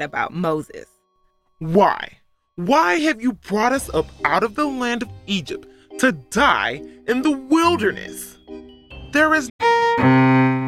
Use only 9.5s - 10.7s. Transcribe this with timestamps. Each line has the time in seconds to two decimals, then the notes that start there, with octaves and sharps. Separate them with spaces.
9.61 A#4
9.98 C3